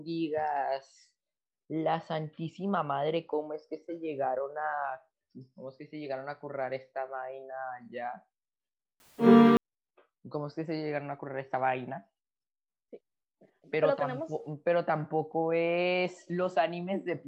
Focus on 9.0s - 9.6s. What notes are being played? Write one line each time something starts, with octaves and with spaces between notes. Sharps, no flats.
D3 G3 A#3